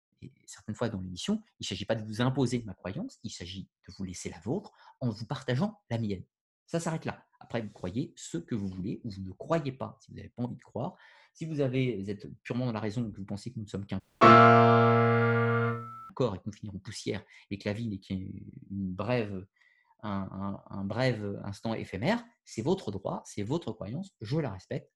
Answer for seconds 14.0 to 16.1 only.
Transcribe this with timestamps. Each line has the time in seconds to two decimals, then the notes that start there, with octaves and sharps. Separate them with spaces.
14.21 A#2 A#3 F4 E5 C#6 E6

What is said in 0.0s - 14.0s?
et certaines fois dans l'émission, il ne s'agit pas de vous imposer ma croyance, il s'agit de vous laisser la vôtre en vous partageant la mienne. Ça s'arrête là. Après, vous croyez ce que vous voulez ou vous ne croyez pas si vous n'avez pas envie de croire. Si vous, êtes purement dans la raison, que vous pensez que nous ne sommes qu'un